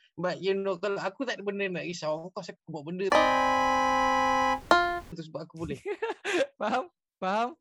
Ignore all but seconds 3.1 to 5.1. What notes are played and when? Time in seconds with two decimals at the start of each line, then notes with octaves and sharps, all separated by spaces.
3.12 C4 D#4 D5 G#5 B5
4.71 F4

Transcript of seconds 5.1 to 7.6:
tu sebab aku boleh Faham? Faham?